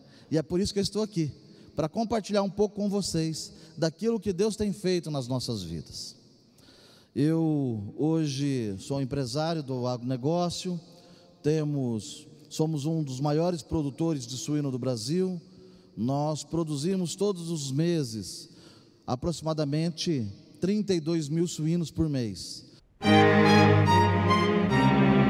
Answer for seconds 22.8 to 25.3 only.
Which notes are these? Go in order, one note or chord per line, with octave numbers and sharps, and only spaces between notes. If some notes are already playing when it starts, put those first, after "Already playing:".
G#2 D#3 G#3 G5
G#5
G2 F3 G#3 A#5
C6
C#2 C3 G3 A#5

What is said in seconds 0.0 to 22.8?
e é por isso que eu estou aqui, para compartilhar um pouco com vocês daquilo que Deus tem feito nas nossas vidas. Eu hoje sou empresário do agronegócio, temos, somos um dos maiores produtores de suíno do Brasil, nós produzimos todos os meses aproximadamente 32 mil suínos por mês.